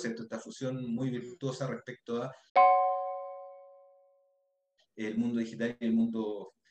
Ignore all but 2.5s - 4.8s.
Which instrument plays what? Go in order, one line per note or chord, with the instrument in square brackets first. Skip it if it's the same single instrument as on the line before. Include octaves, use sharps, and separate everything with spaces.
[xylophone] C#5 F#5 C6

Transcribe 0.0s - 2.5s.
¿cierto? esta fusión muy virtuosa respecto a